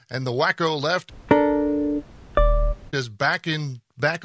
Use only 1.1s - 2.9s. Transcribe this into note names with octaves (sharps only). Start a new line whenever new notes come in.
D4 A4 A#4
D#1 D5